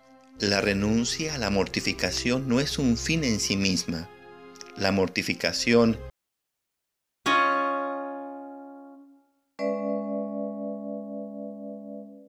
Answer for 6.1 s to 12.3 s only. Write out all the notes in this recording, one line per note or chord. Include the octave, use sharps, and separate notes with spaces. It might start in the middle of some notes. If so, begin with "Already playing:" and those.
C#4 F4 C#5 D#5
G#3 C#4 B4 D5 E5